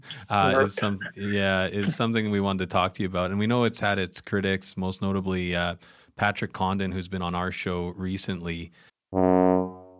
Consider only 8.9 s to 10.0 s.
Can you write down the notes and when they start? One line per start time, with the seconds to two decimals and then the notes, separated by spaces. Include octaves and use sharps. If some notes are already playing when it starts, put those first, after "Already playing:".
9.14 F#2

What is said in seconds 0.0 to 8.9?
uh, is some yeah is something we wanted to talk to you about, and we know it's had its critics, most notably uh, Patrick Condon, who's been on our show recently.